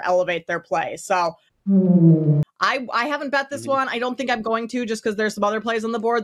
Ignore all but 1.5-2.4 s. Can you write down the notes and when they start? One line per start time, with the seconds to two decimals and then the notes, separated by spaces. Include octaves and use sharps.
1.66 G3
1.76 F#3
1.86 F3
1.96 E3
2.10 D#3
2.25 D3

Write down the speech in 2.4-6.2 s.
i i haven't bet this mm-hmm. one. I don't think i'm going to just because there's some other plays on the board